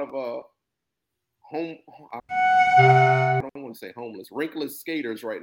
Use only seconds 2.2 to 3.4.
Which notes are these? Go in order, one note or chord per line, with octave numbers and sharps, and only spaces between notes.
F#5
C3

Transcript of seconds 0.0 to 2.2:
of uh home. I